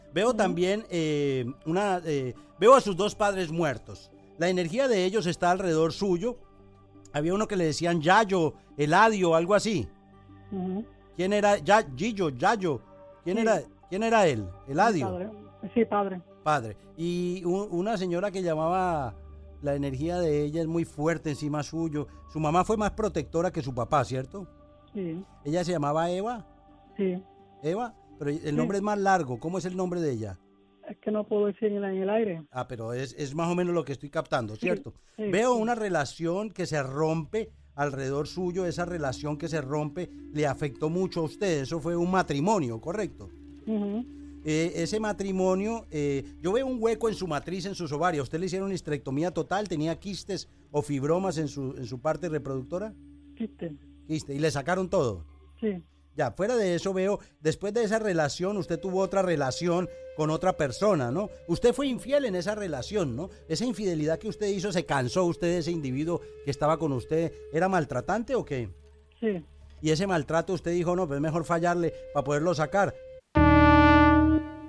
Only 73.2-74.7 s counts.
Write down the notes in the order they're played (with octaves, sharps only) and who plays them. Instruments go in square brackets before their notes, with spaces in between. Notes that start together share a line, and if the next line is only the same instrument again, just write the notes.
[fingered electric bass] D#1 [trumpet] D4 [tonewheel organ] D#4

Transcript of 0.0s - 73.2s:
Veo también eh, una, eh, veo a sus dos padres muertos. La energía de ellos está alrededor suyo. Había uno que le decían Yayo, Eladio, algo así. ¿Quién era? Ya, Gillo, Yayo. ¿Quién Sí. era? ¿Quién era él? Eladio. Padre. Sí, padre. Padre. Y una señora que llamaba la energía de ella es muy fuerte encima suyo. Su mamá fue más protectora que su papá, ¿cierto? Sí, Ella se llamaba Eva. sí. Eva, pero el nombre es más largo. ¿Cómo es el nombre de ella? Es que no puedo decir en el, aire. Ah, pero es, es más o menos lo que estoy captando, ¿cierto? sí, Veo una relación que se rompe alrededor suyo, esa relación que se rompe le afectó mucho a usted, eso fue un matrimonio, ¿correcto? Eh, ese matrimonio, eh, yo veo un hueco en su matriz, en sus ovarios. ¿Usted le hicieron histerectomía total? ¿Tenía quistes o fibromas en su, en su parte reproductora? Quiste. Quiste. ¿Y le sacaron todo? Sí, Ya, fuera de eso veo, después de esa relación, usted tuvo otra relación con otra persona, ¿no? Usted fue infiel en esa relación, ¿no? Esa infidelidad que usted hizo, ¿se cansó usted de ese individuo que estaba con usted? ¿Era maltratante o qué? sí. Y ese maltrato usted dijo, no, pues es mejor fallarle para poderlo sacar.